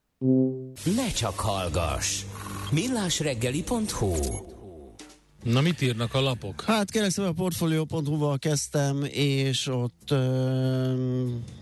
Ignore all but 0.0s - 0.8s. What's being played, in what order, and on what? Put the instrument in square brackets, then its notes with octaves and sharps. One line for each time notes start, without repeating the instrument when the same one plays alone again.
[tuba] C3